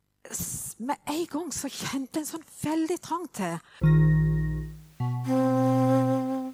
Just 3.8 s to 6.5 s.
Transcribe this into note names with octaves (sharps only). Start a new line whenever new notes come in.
A#1 D#3 A#6
B2
C4